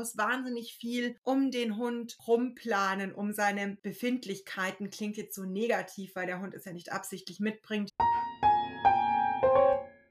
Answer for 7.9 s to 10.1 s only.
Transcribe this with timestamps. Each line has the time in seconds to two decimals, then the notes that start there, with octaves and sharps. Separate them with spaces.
8.00 A#5
8.43 G#5
8.85 G5
9.43 C5
9.55 C#5